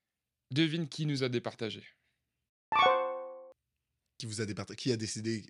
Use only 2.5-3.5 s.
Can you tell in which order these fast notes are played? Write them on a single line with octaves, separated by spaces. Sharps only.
A5 D6 C#6 F#5 C5